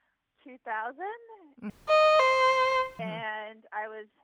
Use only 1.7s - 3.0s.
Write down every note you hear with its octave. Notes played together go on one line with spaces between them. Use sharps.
D#5
C5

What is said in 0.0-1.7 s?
2000, mm-hmm.